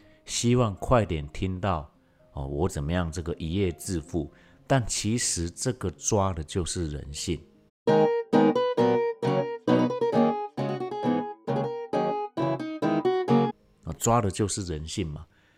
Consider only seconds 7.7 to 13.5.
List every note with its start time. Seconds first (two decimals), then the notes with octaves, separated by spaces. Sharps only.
7.87 D#2 D#3 G#3 D#4 A#4
8.33 D#2 D#3 G#3 B3 D#4 A#4
8.55 B4
8.77 A#2 F#3 B3 A#4
9.22 D#2 C#3 F#3 C#4 A#4
9.67 E2 B2 F#3 B3 D#4 B4
9.79 B4
9.90 B4
10.01 A#4
10.12 F#2 D#3 A#3 C#4 G#4
10.57 C#3 G#3 C#4 F#4
10.69 F#4
10.80 F#4
10.91 G#4
11.03 G#2 E3 B3 D#4
11.47 D#2 C#3 G#3 A#4
11.56 G#4
11.64 A#4
11.93 D#2 D#3 F#3 C#4 G#4
12.37 F#2 C#3 E3 E4
12.59 D#4
12.82 E2 D#3 G#3 D#4 E4
13.05 F#4
13.28 C#3 F#3 A#3 G#4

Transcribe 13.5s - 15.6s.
啊，抓的就是人性嘛。